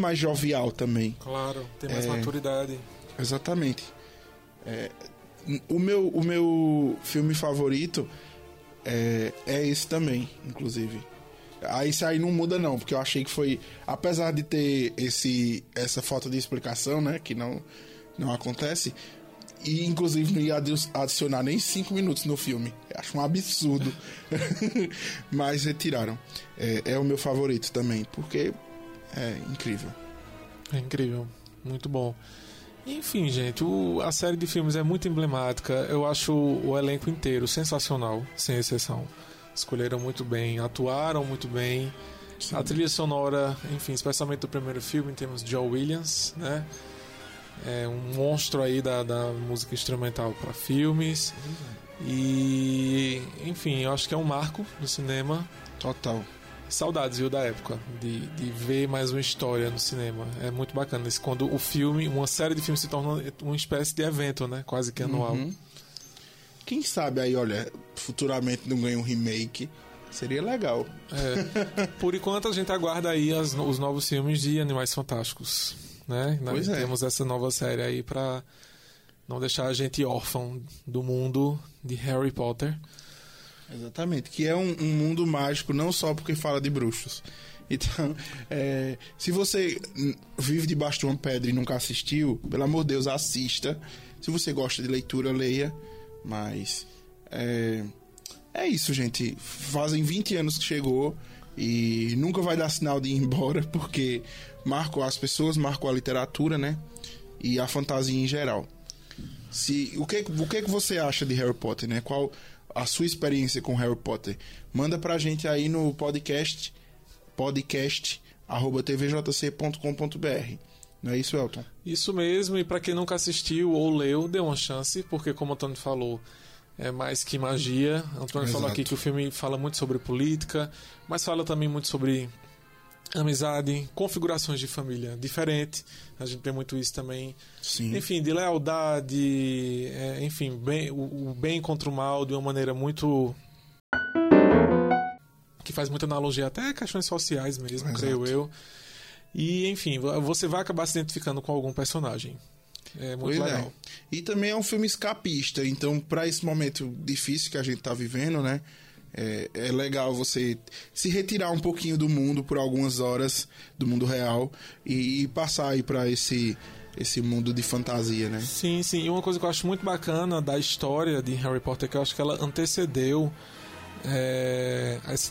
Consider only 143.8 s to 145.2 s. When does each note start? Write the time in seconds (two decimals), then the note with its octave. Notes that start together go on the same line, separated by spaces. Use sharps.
143.93 F#6
144.15 E4
144.31 F#3 G3 A3 C4 D4 D#4
144.51 E2 A3 A#3 C#4
144.68 F3 B3
144.91 F#5